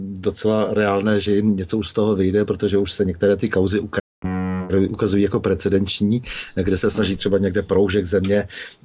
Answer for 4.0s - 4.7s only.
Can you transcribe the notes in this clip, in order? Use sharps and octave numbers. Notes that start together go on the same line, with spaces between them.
F#2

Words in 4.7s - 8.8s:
ukazují jako precedenční, kde se snaží třeba někde proužek země